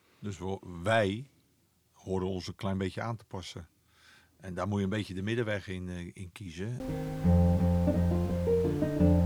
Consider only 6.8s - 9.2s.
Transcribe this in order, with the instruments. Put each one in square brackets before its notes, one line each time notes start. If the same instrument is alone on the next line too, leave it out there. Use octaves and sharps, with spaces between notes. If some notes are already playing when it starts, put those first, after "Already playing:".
Already playing: [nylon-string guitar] C4
D#3
F2
F2
D4
F2 D#4
F4
F2 C5
A#4
D3 F4
D#4
F2 D4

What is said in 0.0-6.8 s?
Dus we- wij horen ons een klein beetje aan te passen. En daar moet je een beetje de middenweg in, eh, in kiezen.